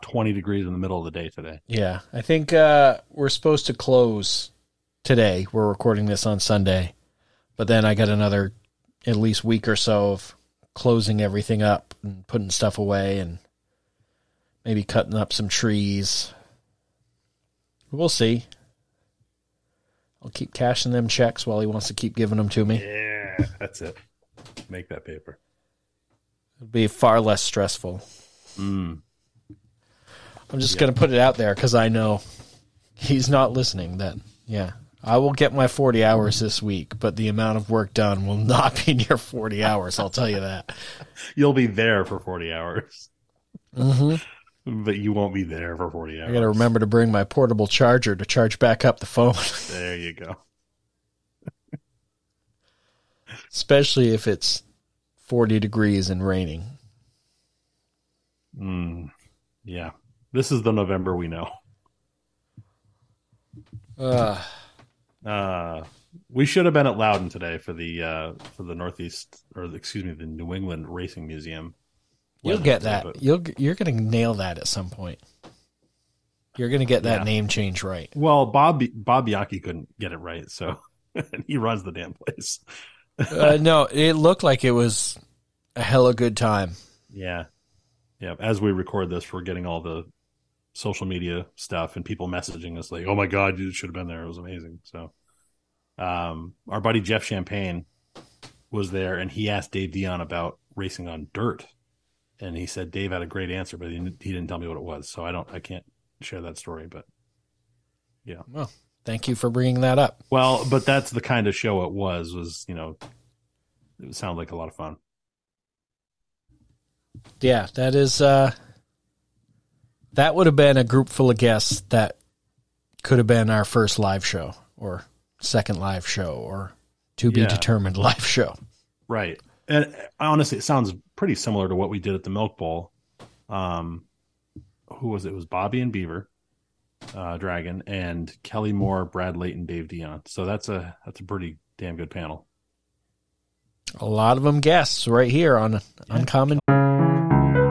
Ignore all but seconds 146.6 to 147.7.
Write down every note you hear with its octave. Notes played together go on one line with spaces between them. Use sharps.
C#3
E3
C#2
B4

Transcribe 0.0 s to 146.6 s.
twenty degrees in the middle of the day today. Yeah, I think uh, we're supposed to close today. We're recording this on Sunday, but then I got another at least week or so of closing everything up and putting stuff away and maybe cutting up some trees. We'll see. I'll keep cashing them checks while he wants to keep giving them to me. Yeah, that's it. Make that paper. It'll be far less stressful. Mm. I'm just going to put it out there because I know he's not listening. That yeah, I will get my 40 hours this week, but the amount of work done will not be near 40 hours. I'll tell you that. You'll be there for forty hours, Mm-hmm. but you won't be there for forty hours. I got to remember to bring my portable charger to charge back up the phone, There you go. Especially if it's 40 degrees and raining. Mm. Yeah, this is the November we know. Uh, Uh, we should have been at Loudon today for the uh, for the Northeast or excuse me, the New England Racing Museum. You'll get that. but- You'll you're going to nail that at some point. You're going to get that Yeah. name change right. Well, Bob Bob Bianchi couldn't get it right, so he runs the damn place. Uh, no, it looked like it was a hella good time. Yeah, yeah. As we record this, we're getting all the social media stuff and people messaging us like, "Oh my god, you should have been there. It was amazing." So, um, our buddy Jeff Champagne was there, and he asked Dave Dion about racing on dirt, and he said Dave had a great answer, but he didn't, he didn't tell me what it was, so I don't, I can't share that story. But yeah, Well, thank you for bringing that up. well, but that's the kind of show it was. Was you know, it sounded like a lot of fun. Yeah, that is uh that would have been a group full of guests that could have been our first live show or second live show or to be Yeah. determined live show. Right. And honestly, it sounds pretty similar to what we did at the Milk Bowl. Um, who was it? It was Bobby and Beaver, uh, Dragon, and Kelly Moore, Brad Layton, Dave Dion. So that's a that's a pretty damn good panel. A lot of them guests right here on Yeah, Uncommon